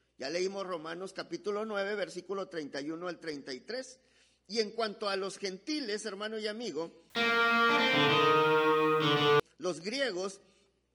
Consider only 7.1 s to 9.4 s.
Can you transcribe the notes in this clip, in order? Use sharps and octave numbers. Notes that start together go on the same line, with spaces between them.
A#3
D4
C4
D3
D#3
D3
D3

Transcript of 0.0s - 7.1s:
Ya leímos Romanos capítulo 9, versículo 31 al 33. Y en cuanto a los gentiles, hermano y amigo,